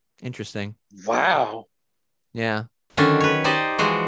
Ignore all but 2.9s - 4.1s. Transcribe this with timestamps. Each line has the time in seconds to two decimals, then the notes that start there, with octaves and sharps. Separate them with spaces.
2.97 D3 D#3 F#3 C#4 D4
3.20 B4 C#5
3.44 D#4 G4 C5 D5 D#5
3.78 E3 F3 G#3 F#4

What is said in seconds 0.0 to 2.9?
Interesting. Wow. Yeah.